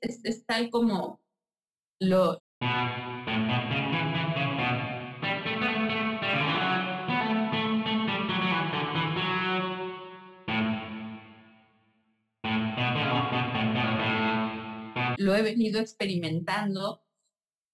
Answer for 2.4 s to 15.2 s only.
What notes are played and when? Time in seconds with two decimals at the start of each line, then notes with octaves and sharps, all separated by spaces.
2.62 B2
3.28 A2
3.49 B2
3.71 C#3
3.93 E3
4.15 E3
4.36 C#3
4.59 B2
5.24 G3
5.46 A3
5.62 B3
5.68 A3
5.90 A3
6.22 G3
6.33 C#3
6.40 D3
6.47 E3
6.55 F#3
7.10 B3
7.20 A3
7.53 A3
7.86 A3
8.08 G3
8.29 F#3
8.42 F#3
8.51 E3
8.73 D3
8.95 E3
9.17 F#3
10.48 A2
12.45 A2
12.78 B2
12.95 D3
13.03 C#3
13.11 B2
13.32 B2
13.55 A2
13.75 B2
13.83 A2
13.99 A2
14.96 B2